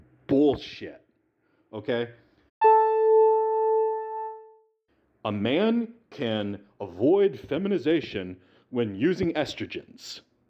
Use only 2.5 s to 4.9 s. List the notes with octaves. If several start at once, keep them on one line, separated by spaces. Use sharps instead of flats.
A4 A5